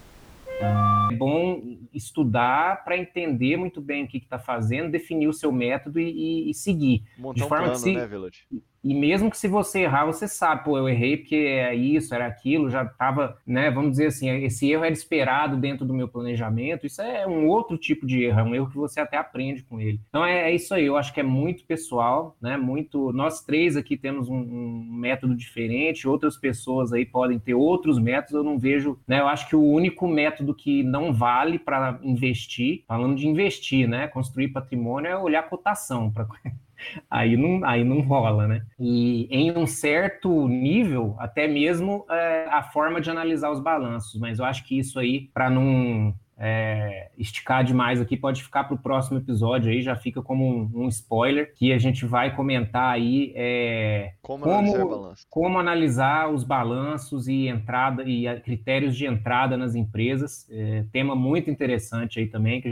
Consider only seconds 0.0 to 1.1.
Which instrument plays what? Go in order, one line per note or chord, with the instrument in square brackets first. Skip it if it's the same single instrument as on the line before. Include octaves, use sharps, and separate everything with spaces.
[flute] C5
[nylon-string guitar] G#2 F5
[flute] D6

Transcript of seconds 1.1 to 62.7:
bom estudar para entender muito bem o que está fazendo, definir o seu método e, e, e seguir. Montar de forma um plano, que se, né, Village? E mesmo que se você errar, você sabe, pô, eu errei porque é isso, era aquilo, já estava, né, vamos dizer assim, esse erro era esperado dentro do meu planejamento, isso é um outro tipo de erro, é um erro que você até aprende com ele. Então é, é isso aí, eu acho que é muito pessoal, né? Muito. Nós três aqui temos um, um, método diferente, outras pessoas aí podem ter outros métodos, eu não vejo, né? Eu acho que o único método que não vale para investir, falando de investir, né? Construir patrimônio é olhar cotação para aí não, aí não rola, né? E em um certo nível, até mesmo é, a forma de analisar os balanços, mas eu acho que isso aí, para não é, esticar demais aqui, pode ficar para o próximo episódio aí, já fica como um, um, spoiler, que a gente vai comentar aí é, como, como, analisar como, analisar os balanços e entrada e critérios de entrada nas empresas. É, tema muito interessante aí também, que a